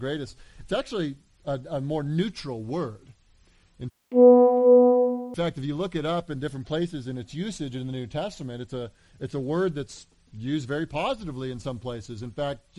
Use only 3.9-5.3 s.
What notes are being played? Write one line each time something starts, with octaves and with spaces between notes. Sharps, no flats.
B3
B3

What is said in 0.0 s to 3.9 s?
greatest. It's actually a, a more neutral word. In